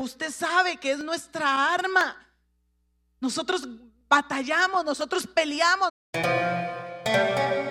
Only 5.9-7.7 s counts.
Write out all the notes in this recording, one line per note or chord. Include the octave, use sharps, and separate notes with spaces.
E3
F3
A3
G3
C#4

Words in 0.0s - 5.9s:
usted sabe que es nuestra arma. Nosotros batallamos, nosotros peleamos,